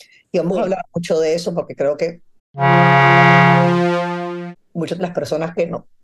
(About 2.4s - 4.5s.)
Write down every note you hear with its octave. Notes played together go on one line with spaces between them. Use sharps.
C#3 F3